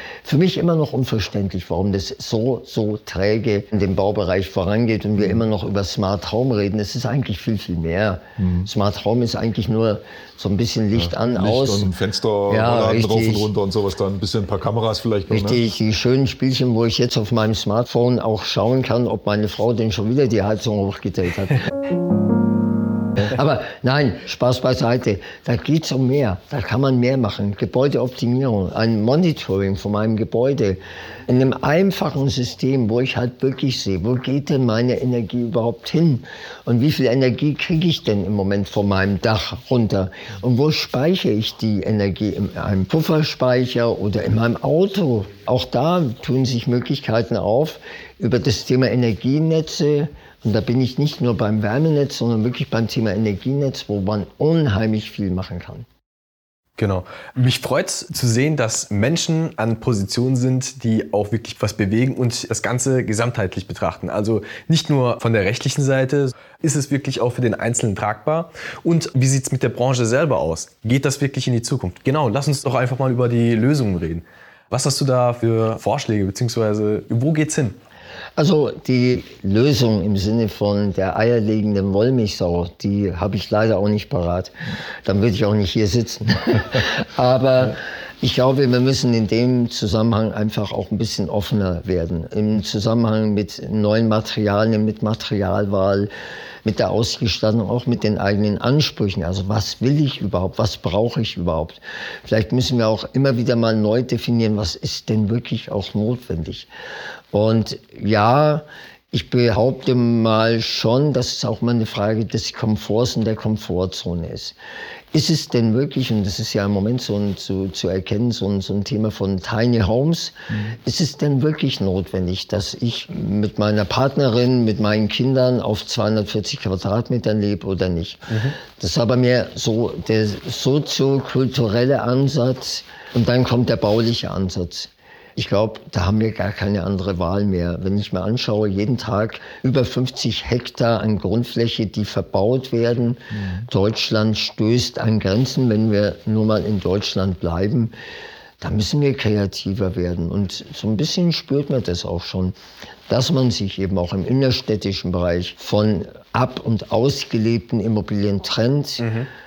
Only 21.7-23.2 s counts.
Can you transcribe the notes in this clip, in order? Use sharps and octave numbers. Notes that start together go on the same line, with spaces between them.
C#4
F3
G#2
A#3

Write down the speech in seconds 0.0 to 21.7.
Für mich immer noch unverständlich, warum das so, so träge in dem Baubereich vorangeht und wir mhm. immer noch über Smart Home reden. Es ist eigentlich viel, viel mehr. Mhm. Smart Home ist eigentlich nur so ein bisschen Licht ja, an, Licht aus. Und Fenster ja, drauf und runter und sowas dann. Ein bisschen ein paar Kameras vielleicht noch. Ne? Richtig, ne? die schönen Spielchen, wo ich jetzt auf meinem Smartphone auch schauen kann, ob meine Frau denn schon wieder die Heizung hochgedreht hat.